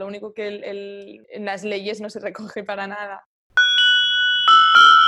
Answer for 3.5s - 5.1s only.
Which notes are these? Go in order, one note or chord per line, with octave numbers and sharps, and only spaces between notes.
F#6
F#7
E6
F6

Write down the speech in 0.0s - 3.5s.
lo único que en las leyes no se recoge para nada.